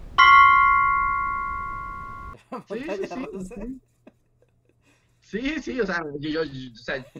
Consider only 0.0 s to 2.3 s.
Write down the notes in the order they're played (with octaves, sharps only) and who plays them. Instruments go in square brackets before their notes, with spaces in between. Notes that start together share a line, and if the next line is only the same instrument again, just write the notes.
[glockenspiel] C6 C#6 F6 B6 C7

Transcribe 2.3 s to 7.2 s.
Sí, sí, sí, sí. O sea, yo, yo- o sea,